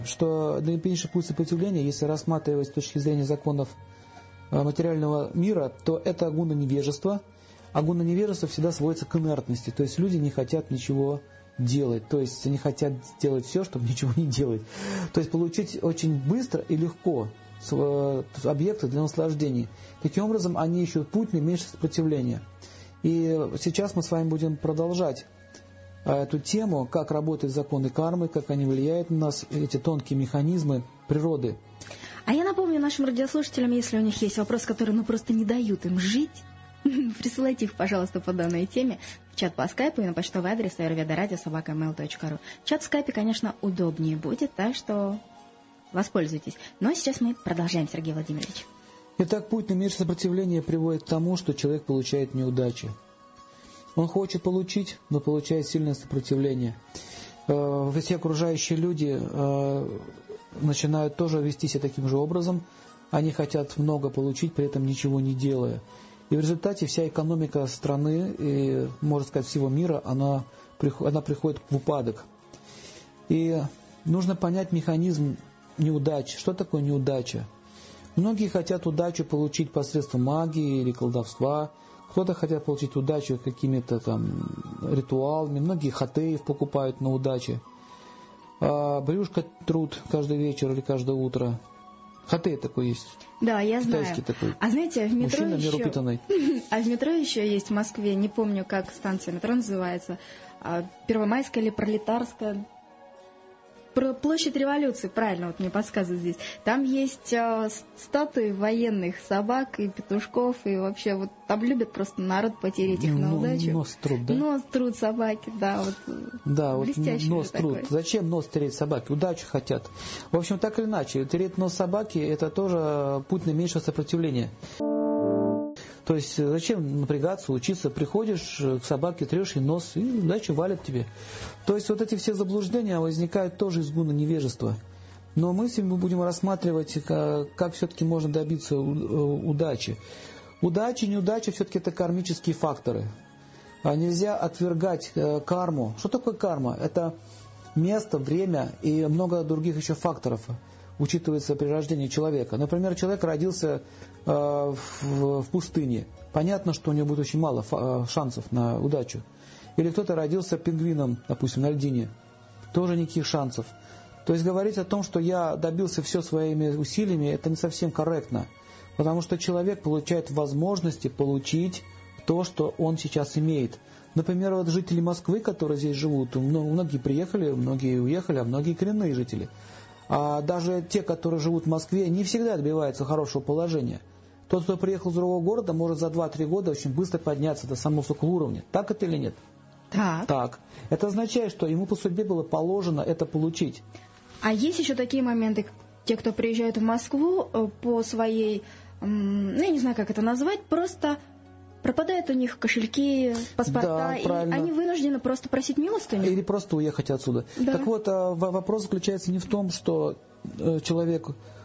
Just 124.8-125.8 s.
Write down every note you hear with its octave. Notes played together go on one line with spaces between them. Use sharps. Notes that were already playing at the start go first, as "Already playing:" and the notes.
Already playing: A3 D4
A2 G3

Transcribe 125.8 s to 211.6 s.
То есть э, зачем напрягаться, учиться, приходишь э, к собаке, трешь ей нос, и удача валит тебе. То есть вот эти все заблуждения возникают тоже из гуна невежества. Но мы сегодня будем рассматривать, как, э, как все-таки можно добиться удачи. Удача и неудача все-таки это кармические факторы. А нельзя отвергать карму. Что такое карма? Это место, время и много других еще факторов учитывается при рождении человека. Например, человек родился э, в, пустыне. Понятно, что у него будет очень мало э, шансов на удачу. Или кто-то родился пингвином, допустим, на льдине. Тоже никаких шансов. То есть говорить о том, что я добился все своими усилиями, это не совсем корректно. Потому что человек получает возможности получить то, что он сейчас имеет. Например, вот жители Москвы, которые здесь живут, многие приехали, многие уехали, а многие коренные жители– а даже те, которые живут в Москве, не всегда добиваются хорошего положения. Тот, кто приехал из другого города, может за 2-3 года очень быстро подняться до самого высокого уровня. Так это или нет? Так. Так. Это означает, что ему по судьбе было положено это получить. А есть еще такие моменты, те, кто приезжают в Москву э, по своей, ну я не знаю, как это назвать, просто Пропадают у них кошельки, паспорта, Да, и правильно. они вынуждены просто просить милостыню. Или просто уехать отсюда. Да. Так вот, а, вопрос заключается не в том, что э, человек